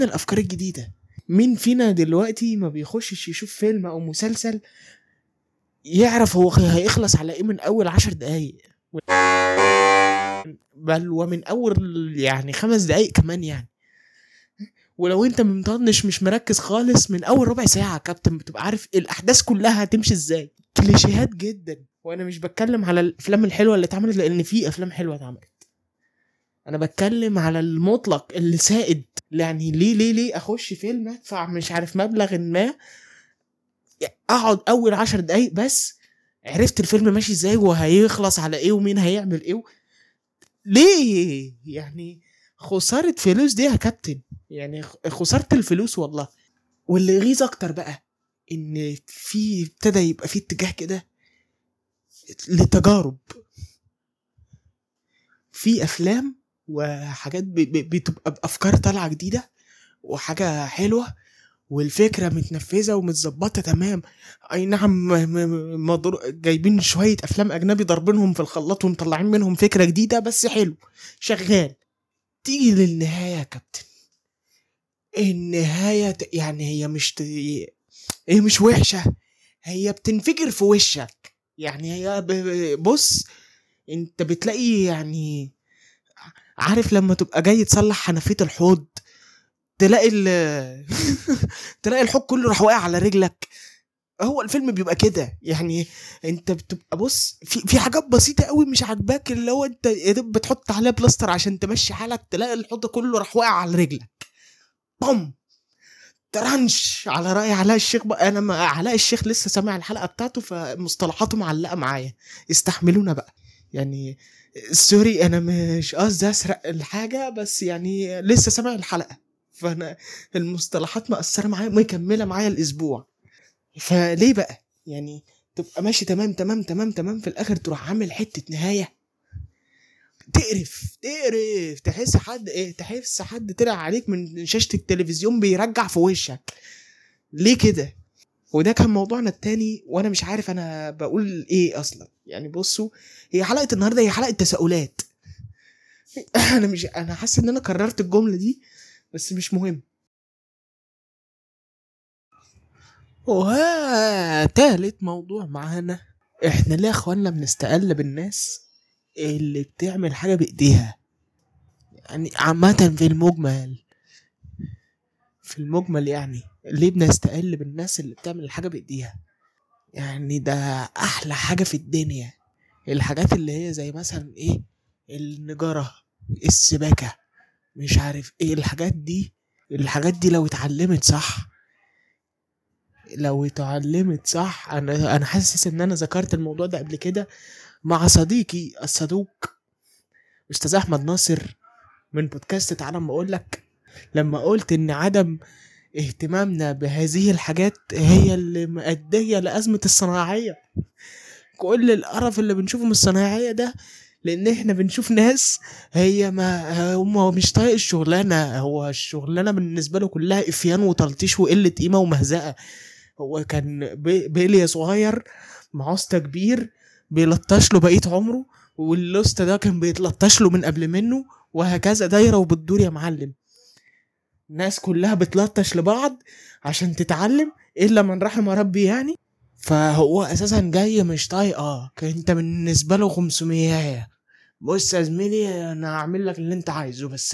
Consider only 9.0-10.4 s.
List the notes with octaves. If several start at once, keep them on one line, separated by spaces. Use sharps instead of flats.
F#2
G2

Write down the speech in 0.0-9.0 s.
الأفكار الجديدة؟ مين فينا دلوقتي ما بيخشش يشوف فيلم أو مسلسل يعرف هو هيخلص على إيه من أول عشر دقايق؟